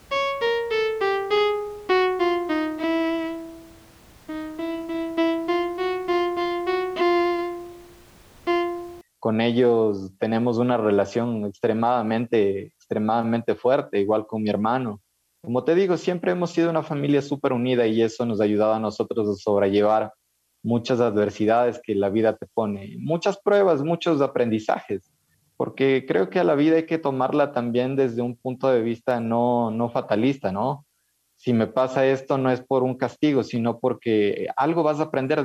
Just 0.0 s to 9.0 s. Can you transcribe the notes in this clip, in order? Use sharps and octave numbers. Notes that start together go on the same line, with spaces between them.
C#5
A#4
A4
G4
G#4
F#4
F4
D#4
E4
D#4
E4
E4
E4
F4
F#4
F4
F4
F#4
F4
F4